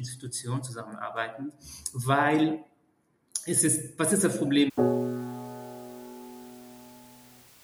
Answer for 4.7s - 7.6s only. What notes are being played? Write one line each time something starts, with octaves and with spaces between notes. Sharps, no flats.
B2 F#4 G#4 C#5